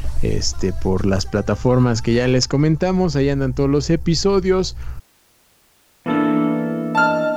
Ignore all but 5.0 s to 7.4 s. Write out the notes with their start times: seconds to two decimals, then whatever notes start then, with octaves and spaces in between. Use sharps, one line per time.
6.06 E3 A#3 B3 D4 A4
6.95 D#5 A5 F6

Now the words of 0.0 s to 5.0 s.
este, por las plataformas que ya les comentamos, ahí andan todos los episodios,